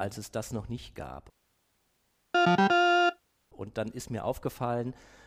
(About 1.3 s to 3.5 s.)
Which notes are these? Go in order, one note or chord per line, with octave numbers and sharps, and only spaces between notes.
F4
F3
G3
F4